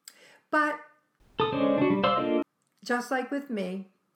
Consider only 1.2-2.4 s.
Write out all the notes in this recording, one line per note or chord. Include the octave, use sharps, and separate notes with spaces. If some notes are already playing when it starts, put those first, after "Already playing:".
A4 D#6
D3 G#3 C#4 C5 D5
D4 F#4
G3
C5 D5 F5 C6 E6
A#3 D4 F4 A4 D#5